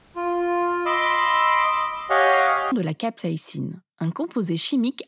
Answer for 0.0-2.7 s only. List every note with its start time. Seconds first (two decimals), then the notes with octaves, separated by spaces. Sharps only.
0.16 F4
0.86 D#5 B5 C6 D6 E6
2.10 G4 C#5 D#5 F5 F#5 G#5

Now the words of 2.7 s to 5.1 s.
de la capsaïcine, un composé chimique